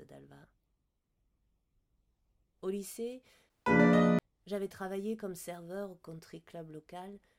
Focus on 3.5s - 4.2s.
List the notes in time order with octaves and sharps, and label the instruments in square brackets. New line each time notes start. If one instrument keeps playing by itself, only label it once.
[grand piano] C#3 F3 A#3 D4 [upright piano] B4
[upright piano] D5
D#5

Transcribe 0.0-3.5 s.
d'Alva. Au lycée,